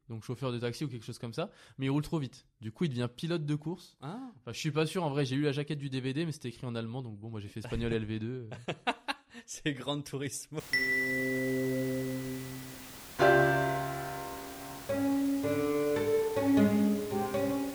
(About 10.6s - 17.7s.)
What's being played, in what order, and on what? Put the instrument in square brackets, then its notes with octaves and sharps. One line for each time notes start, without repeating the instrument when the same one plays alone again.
[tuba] C3 [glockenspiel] B6
[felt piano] C#2 F4 G4 D5 E5 G6
[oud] C#4
D3
A4
C#4
G#3
C3
C#4